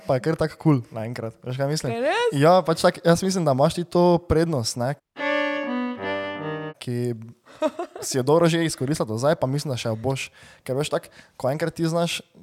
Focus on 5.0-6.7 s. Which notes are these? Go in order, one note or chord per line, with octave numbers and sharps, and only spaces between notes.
D4 C#5
B3
G2 D4
D#3